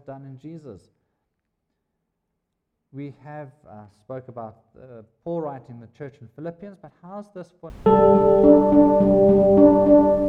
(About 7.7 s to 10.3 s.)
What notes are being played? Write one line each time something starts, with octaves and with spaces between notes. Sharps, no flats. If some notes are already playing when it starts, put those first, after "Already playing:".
G3 A4
G3
D4
D4
G3
G3
D4
D4